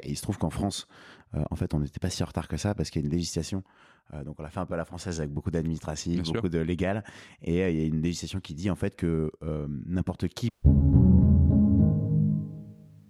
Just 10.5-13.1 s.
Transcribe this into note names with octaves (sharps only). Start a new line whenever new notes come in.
D#2 C#3 G#3 C#4
E2 B2 F#3 C#4
E2 C#3 G#3
A2 G#3 C#4
G#2 D#3 G#3